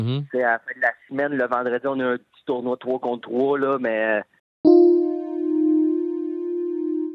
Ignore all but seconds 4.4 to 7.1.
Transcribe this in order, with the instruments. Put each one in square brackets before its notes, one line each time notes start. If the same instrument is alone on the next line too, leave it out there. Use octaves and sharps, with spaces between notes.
[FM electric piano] D#4 F4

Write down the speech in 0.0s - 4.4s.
Sais, à la fin de la semaine, le vendredi, on a un petit tournoi 3 contre 3, là, mais euh,